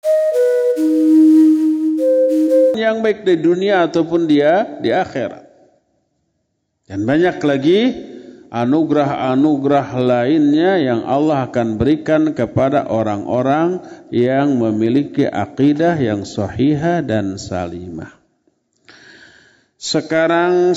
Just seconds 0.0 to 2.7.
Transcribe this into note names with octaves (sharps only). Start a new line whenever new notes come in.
D#5
B4
D#4
C5
D#4
C5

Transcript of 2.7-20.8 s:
yang baik di dunia ataupun dia di akhirat. Dan banyak lagi anugerah-anugerah lainnya yang Allah akan berikan kepada orang-orang yang memiliki akidah yang sahihah dan salimah. Sekarang